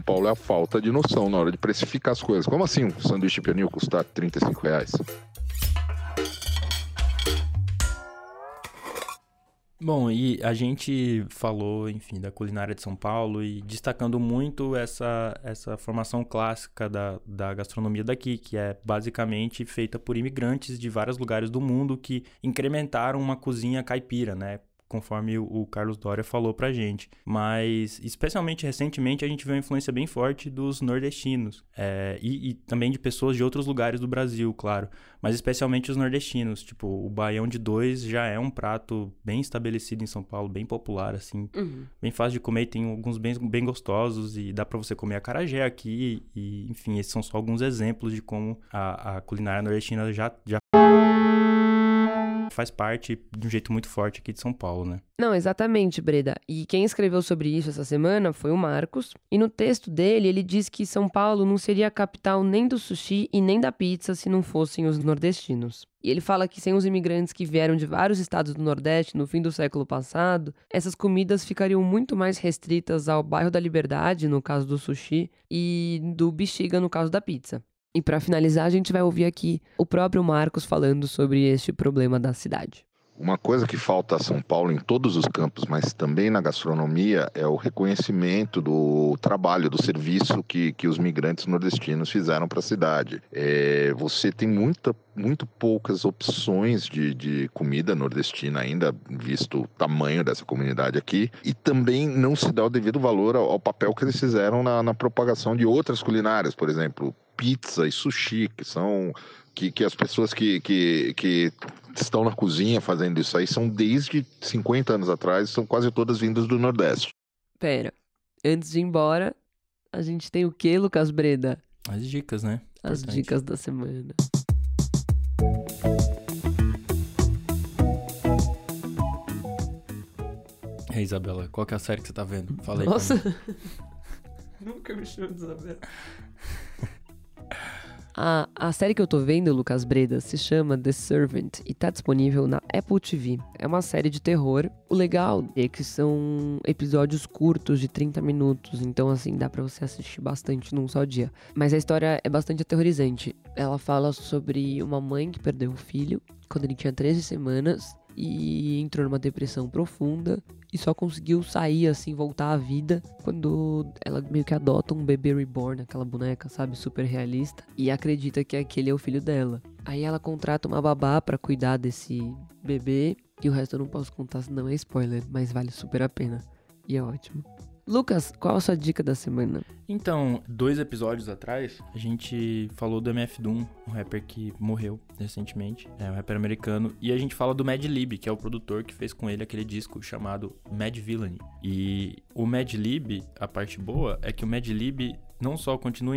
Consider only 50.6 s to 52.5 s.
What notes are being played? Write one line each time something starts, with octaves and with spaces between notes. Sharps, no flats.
A3 G#4